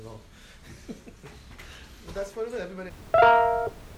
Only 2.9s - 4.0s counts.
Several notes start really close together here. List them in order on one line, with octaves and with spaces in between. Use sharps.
E5 F5 A#4 A#5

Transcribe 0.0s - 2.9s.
know. but that's what it is. Everybody